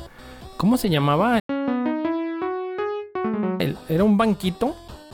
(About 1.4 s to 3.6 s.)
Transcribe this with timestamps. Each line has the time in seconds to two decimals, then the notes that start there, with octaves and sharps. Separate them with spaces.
1.49 C#4
1.68 B3
1.86 D#4
2.05 E4
2.42 F#4
2.78 G#4
3.15 F#4
3.24 A3
3.33 G#3
3.43 F#3